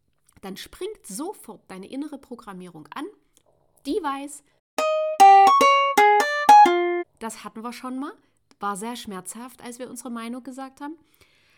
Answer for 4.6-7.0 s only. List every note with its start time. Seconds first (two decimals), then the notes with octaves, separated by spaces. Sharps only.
4.78 D#5
5.20 G4
5.47 C#6
5.61 C#5
5.97 G#4
6.20 D5
6.49 G#5
6.66 F4